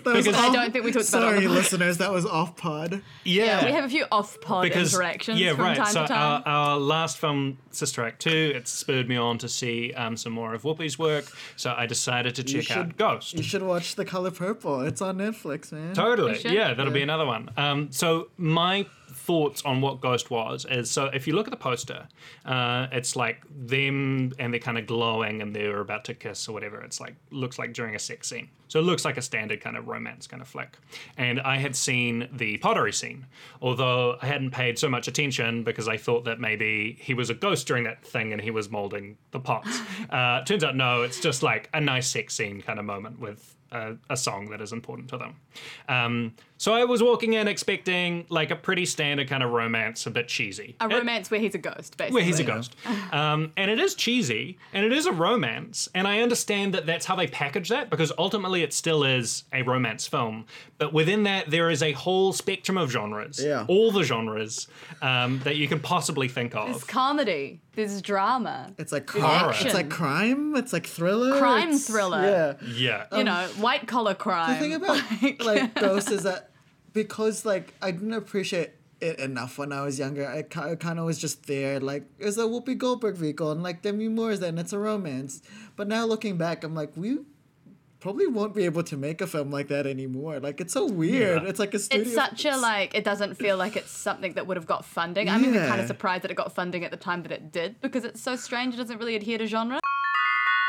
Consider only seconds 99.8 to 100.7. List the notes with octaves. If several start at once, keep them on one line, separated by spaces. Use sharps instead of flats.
C#6 F6
A6
D#6 F#6 B6
C7
B6
C#6 F#6 A#6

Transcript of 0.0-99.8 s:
that was because- I don't think we talked about it on Sorry, listeners, that was off pod. yeah. Yeah, we have a few off-pod because interactions yeah, from right. time so to time. Our, our last film, Sister Act Two, it spurred me on to see um, some more of Whoopi's work. So I decided to check out Ghost. You should watch The Color Purple. It's on Netflix, man. Totally. Yeah, that'll be another one. Um, so my thoughts on what Ghost was is so if you look at the poster, uh, it's like them and they're kind of glowing and they're about to kiss or whatever. It's like looks like during a sex scene. So it looks like a standard kind of romance kind of flick. And I had seen the pottery scene, although I hadn't paid so much attention because I thought that maybe he was a ghost during that thing and he was molding the pots. Uh, turns out no, it's just like a nice sex scene kind of moment with a, a song that is important to them. Um, so I was walking in expecting like a pretty standard kind of romance, a bit cheesy. a It- romance where he's a ghost, basically. where he's a ghost. Um, and it is cheesy, and it is a romance, and I understand that that's how they package that because ultimately it still is a romance film. But within that, there is a whole spectrum of genres, Yeah. all the genres um, that you can possibly think of. There's comedy. There's drama. It's like There's crime. It's like crime. It's like thriller. Crime it's- thriller. Yeah. Yeah. You know, white collar crime. The thing about like Ghost is that because like I didn't appreciate it enough when I was younger. I, kind of was just there, like it's a Whoopi Goldberg vehicle, and like Demi Moore's there, and it's a romance. But now looking back, I'm like, we probably won't be able to make a film like that anymore. Like it's so weird. Yeah. It's like a studio. it's such a like it doesn't feel like it's something that would have got funding. I'm even kind of surprised that it got funding at the time that it did because it's so strange. It doesn't really adhere to genre.